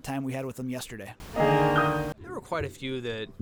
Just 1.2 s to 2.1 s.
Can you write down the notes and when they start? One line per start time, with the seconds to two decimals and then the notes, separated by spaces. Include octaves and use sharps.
1.36 D3 D#3 A#3 G#4 D#5
1.76 D#6 G6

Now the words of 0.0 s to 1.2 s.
time we had with him yesterday?